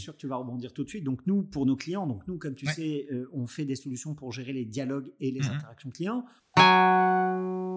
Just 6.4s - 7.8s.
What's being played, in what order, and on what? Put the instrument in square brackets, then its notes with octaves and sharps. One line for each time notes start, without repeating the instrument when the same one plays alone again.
[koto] F#3 G#5 [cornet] F#5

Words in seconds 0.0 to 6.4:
sûr que tu vas rebondir tout de suite. Donc nous, pour nos clients, donc nous, comme tu sais, euh, on fait des solutions pour gérer les dialogues et les mhm. interactions clients.